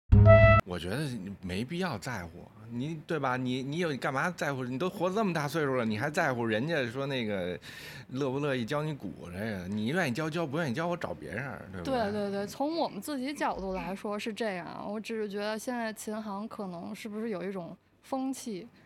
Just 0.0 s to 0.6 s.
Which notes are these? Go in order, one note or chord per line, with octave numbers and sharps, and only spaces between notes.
G#2
E5
A2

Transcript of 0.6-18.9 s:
我觉得你没必要在乎你，对吧？你你有干嘛在乎？你都活这么大岁数了，你还在乎人家说那个乐不乐意教你鼓这个？你愿意教教，不愿意教我找别人，对不对？对对对，从我们自己角度来说是这样。我只是觉得现在琴行可能是不是有一种。风气